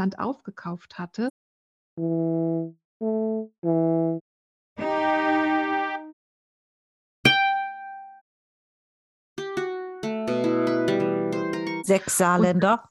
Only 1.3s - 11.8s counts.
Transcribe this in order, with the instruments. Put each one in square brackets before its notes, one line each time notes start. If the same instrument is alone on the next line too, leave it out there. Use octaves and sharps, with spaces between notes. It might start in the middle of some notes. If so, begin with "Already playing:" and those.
[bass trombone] E3
A3
E3
[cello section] D#4 [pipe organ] G4
[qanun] G5
G4
F#4
A3
B2
E4
B4
G3
E3
C5
A#4
C#6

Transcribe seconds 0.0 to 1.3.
Land aufgekauft hatte.